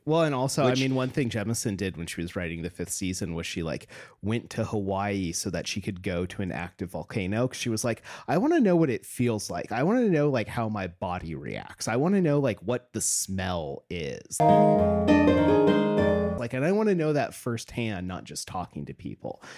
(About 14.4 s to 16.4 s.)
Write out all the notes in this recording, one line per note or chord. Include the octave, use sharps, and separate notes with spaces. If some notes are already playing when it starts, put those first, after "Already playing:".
Already playing: D#3 F5
G#3
F2
D4 D#5
C5
D#3
G#4
G#3 C5
F2 D5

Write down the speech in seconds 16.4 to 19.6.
Like and i want to know that firsthand not just talking to people.